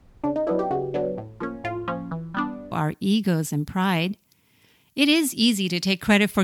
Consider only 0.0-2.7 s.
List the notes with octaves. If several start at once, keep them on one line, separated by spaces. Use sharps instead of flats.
C#3 D4
D#4
F#3 B3 D4 E4
G4
C#3 F#4
F#3 B3 D4
A2
F3 A#3 C#4
A2 F4
F3 A#3 C#4
E3
G3 B3 D4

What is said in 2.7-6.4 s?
our egos and pride, it is easy to take credit for